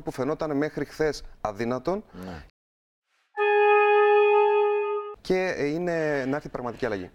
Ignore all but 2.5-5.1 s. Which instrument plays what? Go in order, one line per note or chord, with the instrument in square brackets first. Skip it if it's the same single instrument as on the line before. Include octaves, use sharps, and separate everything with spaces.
[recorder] G#4 [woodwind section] G#5 A5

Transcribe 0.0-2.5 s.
που φαινόταν μέχρι χθες αδύνατον ναι.